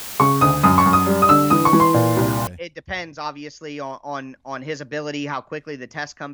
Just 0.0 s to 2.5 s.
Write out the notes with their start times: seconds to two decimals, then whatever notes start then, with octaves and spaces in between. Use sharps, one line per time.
0.20 C#3 C#6
0.41 D2 D#6
0.63 F#2 D#6
0.78 C#6
0.86 F#2
0.93 D#6
1.07 G3
1.22 D#6
1.29 D3 E6
1.50 E3 D#6
1.65 C#6
1.73 E3
1.80 C6
1.94 A#2
2.17 C2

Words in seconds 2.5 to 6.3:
It, it, it, depends, obviously, on, on on his ability, how quickly the tests come